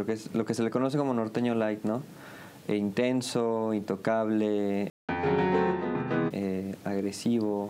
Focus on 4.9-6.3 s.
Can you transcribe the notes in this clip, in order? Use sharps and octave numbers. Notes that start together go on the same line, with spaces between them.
F2
C#3 F#3
F#3
A3 C4
F3
G#3 B3
C3
E3 G#3 B3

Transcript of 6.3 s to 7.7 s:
eh, agresivo.